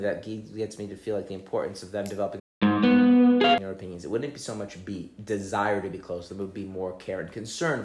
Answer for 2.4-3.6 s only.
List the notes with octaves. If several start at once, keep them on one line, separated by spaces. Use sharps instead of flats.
G#2
B3
G#4 F5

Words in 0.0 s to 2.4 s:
that gets me to feel like the importance of them developing